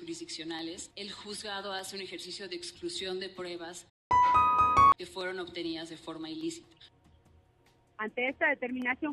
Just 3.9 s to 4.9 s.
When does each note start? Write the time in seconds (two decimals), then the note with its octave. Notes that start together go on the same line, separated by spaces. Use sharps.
4.11 B5
4.34 D#6
4.58 D#6
4.77 C#6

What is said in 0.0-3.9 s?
jurisdiccionales, el juzgado hace un ejercicio de exclusión de pruebas